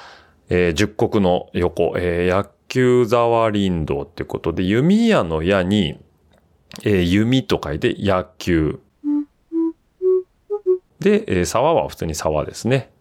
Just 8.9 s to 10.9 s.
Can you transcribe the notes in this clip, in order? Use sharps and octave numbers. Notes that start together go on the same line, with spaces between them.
D4
E4
F#4
G#4
F#4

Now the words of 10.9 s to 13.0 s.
で、えー、沢は普通に沢ですね。